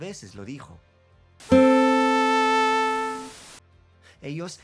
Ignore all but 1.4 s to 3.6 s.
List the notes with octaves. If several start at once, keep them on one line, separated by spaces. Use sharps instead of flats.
C4 A4